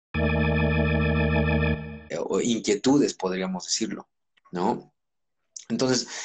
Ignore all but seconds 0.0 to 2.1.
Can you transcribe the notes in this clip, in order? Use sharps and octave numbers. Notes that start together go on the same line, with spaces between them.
D#2 D#3 A3 D5 G#5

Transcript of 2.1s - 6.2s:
o, inquietudes, podríamos decirlo, ¿no? Entonces,